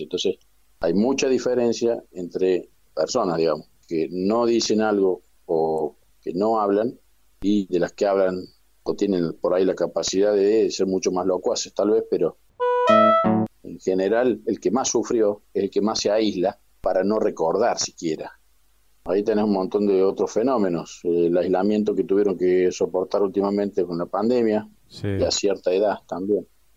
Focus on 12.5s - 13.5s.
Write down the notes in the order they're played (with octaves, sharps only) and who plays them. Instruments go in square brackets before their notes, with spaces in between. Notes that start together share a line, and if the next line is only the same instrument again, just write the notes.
[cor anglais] B4
[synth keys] A2 D#5 [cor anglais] E5
[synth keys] A2 F#3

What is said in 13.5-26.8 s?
en general el que más sufrió es el que más se aísla para no recordar siquiera. Ahí tenés un montón de otros fenómenos, el aislamiento que tuvieron que soportar últimamente con la pandemia, y a cierta edad también.